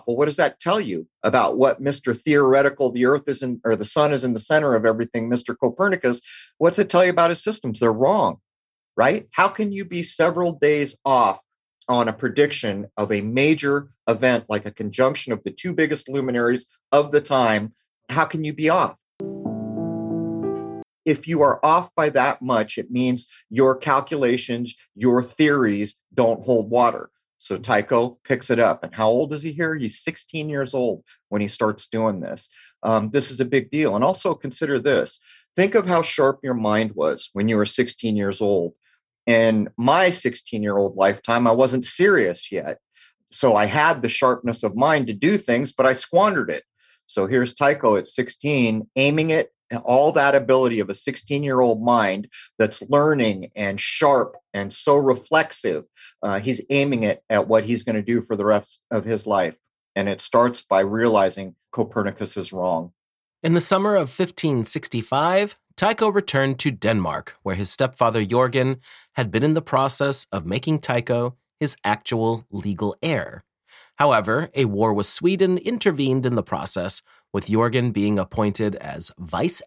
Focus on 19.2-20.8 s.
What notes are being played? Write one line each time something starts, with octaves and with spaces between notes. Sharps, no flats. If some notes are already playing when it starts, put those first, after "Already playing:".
Already playing: E3 G3
A2
E3
E3
G4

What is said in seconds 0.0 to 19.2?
Well, what does that tell you about what Mr. Theoretical, the Earth is in, or the sun is in the center of everything, Mr. Copernicus? What's it tell you about his systems? They're wrong, right? How can you be several days off on a prediction of a major event like a conjunction of the two biggest luminaries of the time? How can you be off?